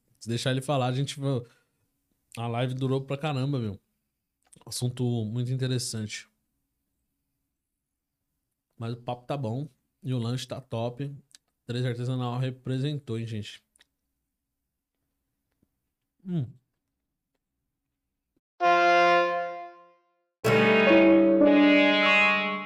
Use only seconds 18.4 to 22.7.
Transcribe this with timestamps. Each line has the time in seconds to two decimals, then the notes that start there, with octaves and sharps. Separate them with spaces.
18.63 F4 C5
20.44 D3 G3 A3 B3 C#4 D#4
20.87 E4 C#5
21.41 G#3 D4 D5
22.03 C#6 E6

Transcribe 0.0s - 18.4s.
Se deixar ele falar, a gente. A live durou pra caramba, meu. Assunto muito interessante. Mas o papo tá bom. E o lanche tá top. Três Artesanal representou, hein, gente? Hum.